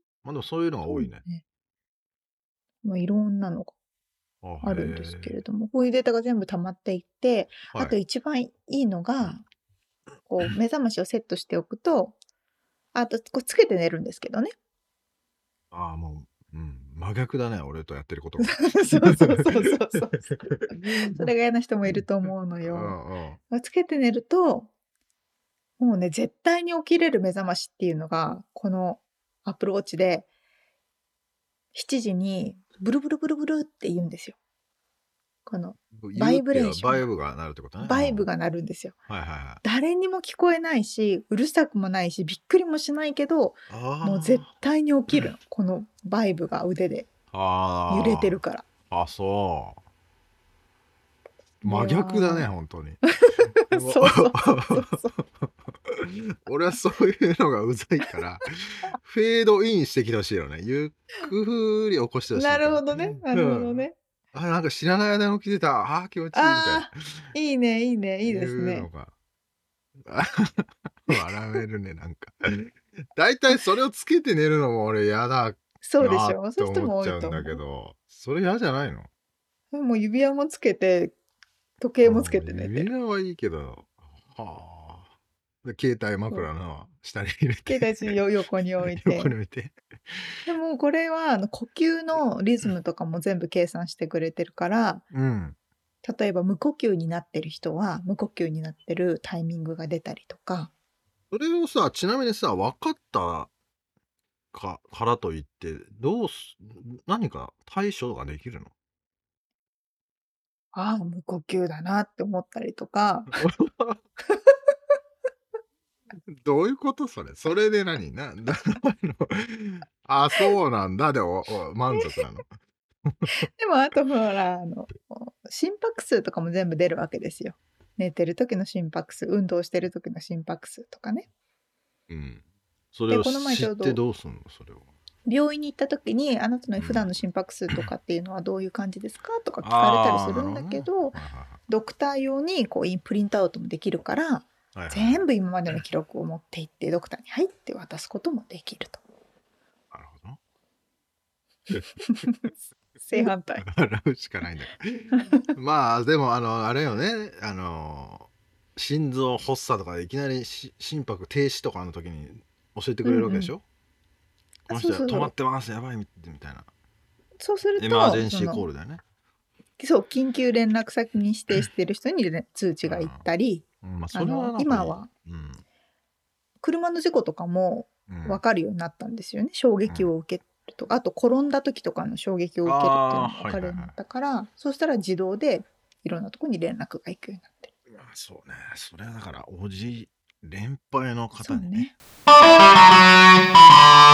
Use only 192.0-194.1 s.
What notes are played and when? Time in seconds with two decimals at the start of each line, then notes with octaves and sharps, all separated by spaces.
192.28 D4
192.43 E4
192.60 G3
192.76 F#3
192.91 F#3
193.55 E3
193.70 D3